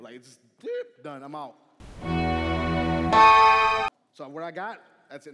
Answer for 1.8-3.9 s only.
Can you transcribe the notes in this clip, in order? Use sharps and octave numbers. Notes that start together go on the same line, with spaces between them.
E2 F#4
A3 A4 G5 D#6